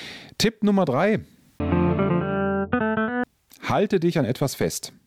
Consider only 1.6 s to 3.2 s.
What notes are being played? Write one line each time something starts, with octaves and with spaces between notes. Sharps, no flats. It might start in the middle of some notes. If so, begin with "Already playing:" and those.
Already playing: F2 D3 A3
F3
G3
F3
G3
B3
A3
A3
B3